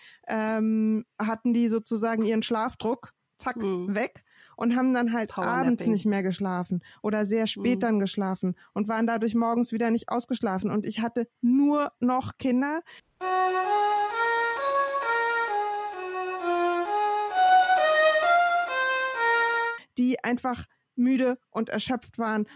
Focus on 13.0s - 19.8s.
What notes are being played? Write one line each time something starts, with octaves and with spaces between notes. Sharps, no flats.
F#4
G#4
A#4
C#5
A#4
G#4
F#4
F4
G#4
F#5
D#5
F5
C5
A#4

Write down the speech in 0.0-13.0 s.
ähm, hatten die sozusagen ihren Schlafdruck, zack, mhm. weg und haben dann halt abends nicht mehr geschlafen oder sehr spät mhm. dann geschlafen und waren dadurch morgens wieder nicht ausgeschlafen. Und ich hatte nur noch Kinder,